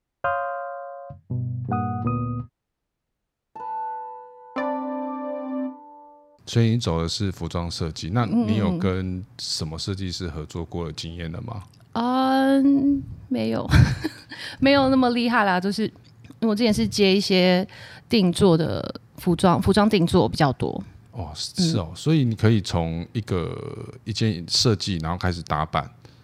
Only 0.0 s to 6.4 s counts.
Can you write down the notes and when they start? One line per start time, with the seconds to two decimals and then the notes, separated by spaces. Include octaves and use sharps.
0.24 C#5 F5 C6 D#6 F6 G6
1.30 G2 B2
1.68 G2 A#2 A#3 F#5 D#6
2.03 D2 A#2 B3 D#6
3.55 B4 A5
4.56 C4 D4 D5 B5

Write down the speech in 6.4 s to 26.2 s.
所以你走的是服装设计，那你有跟什么设计师合作过的经验了吗？嗯，没有，没有那么厉害啦。就是我之前是接一些定做的服装，服装定做比较多。哦，是哦，嗯、所以你可以从一个一件设计，然后开始打版，